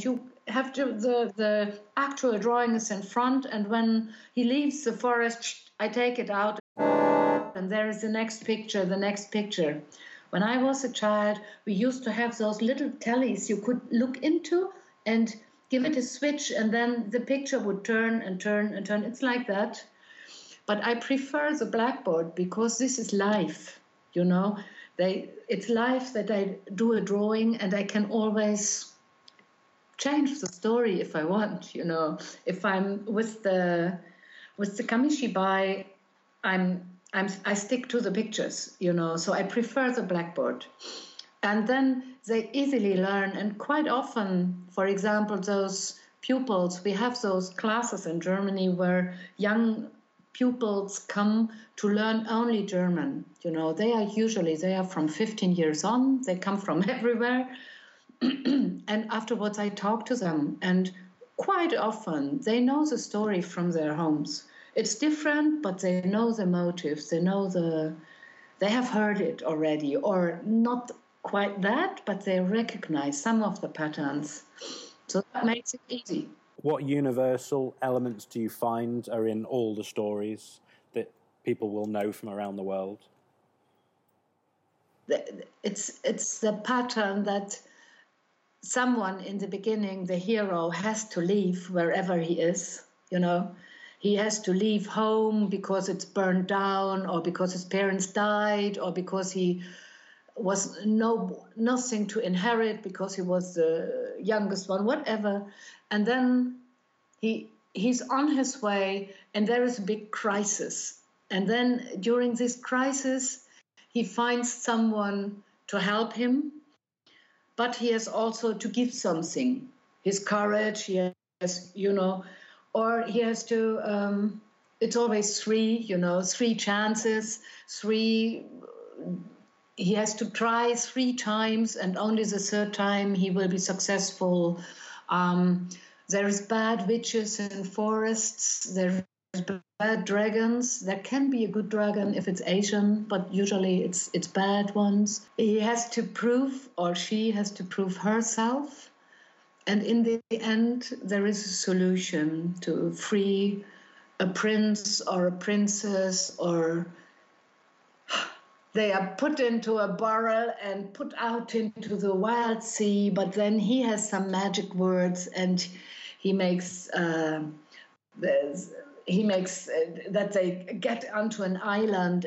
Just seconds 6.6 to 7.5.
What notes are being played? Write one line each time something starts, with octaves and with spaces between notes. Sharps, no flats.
C3 E3 F#3 G#3 A3 D4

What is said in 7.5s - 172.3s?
and there is the next picture, the next picture. When I was a child, we used to have those little tellies you could look into and give it a switch and then the picture would turn and turn and turn. It's like that. But I prefer the blackboard because this is life, you know. They, it's life that I do a drawing and I can always change the story if I want, you know. If I'm with the with the Kamishibai, I'm I'm I stick to the pictures, you know. So I prefer the blackboard. And then they easily learn and quite often, for example, those pupils, we have those classes in Germany where young pupils come to learn only German. You know, they are usually they are from 15 years on. They come from everywhere, and afterwards I talk to them, and quite often they know the story from their homes. It's different, but they know the motives. They know the they have heard it already, or not quite that, but they recognize some of the patterns. So that makes it easy. What universal elements do you find are in all the stories that people will know from around the world? It's it's the pattern that someone in the beginning, the hero, has to leave wherever he is. You know, he has to leave home because it's burned down, or because his parents died, or because he was no nothing to inherit because he was the youngest one, whatever. And then he he's on his way, and there is a big crisis. And then during this crisis, he finds someone to help him, but he has also to give something. His courage, has, you know, or he has to. Um, it's always three, you know, three chances, three he has to try three times, and only the third time he will be successful. Um, there is bad witches in forests. There is bad dragons. There can be a good dragon if it's Asian, but usually it's it's bad ones. He has to prove, or she has to prove herself, and in the end, there is a solution to free a prince or a princess or they are put into a barrel and put out into the wild sea. But then he has some magic words, and he makes uh, he makes uh, that they get onto an island,